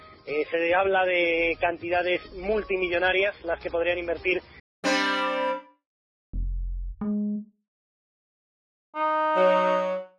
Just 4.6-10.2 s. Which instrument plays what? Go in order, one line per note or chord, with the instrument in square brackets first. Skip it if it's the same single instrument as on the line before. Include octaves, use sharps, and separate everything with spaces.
[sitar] G3 C4 D4
[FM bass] F1
G#3
[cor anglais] D#4
[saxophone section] F#3